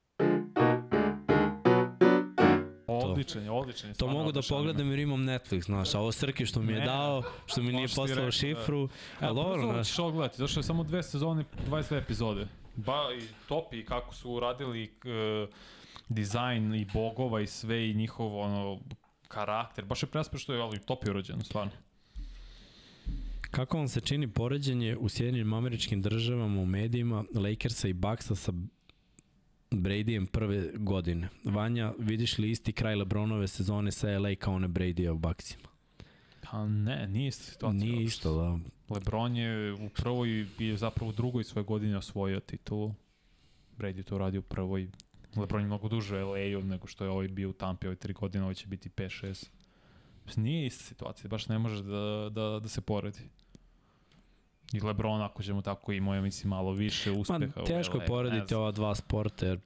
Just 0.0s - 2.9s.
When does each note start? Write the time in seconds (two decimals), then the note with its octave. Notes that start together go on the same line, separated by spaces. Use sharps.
0.19 D3 F3 G#3
0.56 B2 A#3 D#4 F#4
0.92 D2 D3 G#3 D4
1.29 D#2 D3 G#3
1.65 B2 F#3 B3
2.01 F#3 B3 D4
2.38 F#2 D#3 A#3 D4 F#4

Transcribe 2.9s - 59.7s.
to. Odličan je, odličan je. To mogu da odličan pogledam jer imam Netflix, znaš, a ovo Srki što mi je Ne, dao, što mi nije poslao da. šifru, a Evo, dobro, znaš, ćeš ovo gledati, zašto je samo dve sezone, 22 epizode. Ba, i top i kako su uradili uh, dizajn i bogova i sve i njihov ono, karakter. Baš je prespe što je, ali top je urađeno, stvarno. kako vam se čini poređenje u Sjedinim američkim državama u medijima Lakersa i Bucksa sa Bradyjem prve godine? Vanja, vidiš li isti kraj Lebronove sezone sa LA kao one Brady u Bucksima? Pa ne, nije ista situacija. Nije isto, da. Lebron je u prvoj i zapravo u drugoj svoje godine osvojio titulu. Brady to uradio u prvoj. Lebron je mnogo duže u LA-u nego što je ovaj bio u Tampi ove tri godine, ovo će biti 5-6. Nije ista situacija, baš ne može da, da, da se poredi. I Lebron, ako ćemo tako, imao je, mislim, malo više Ma, uspeha. u teško je porediti ova dva sporta, jer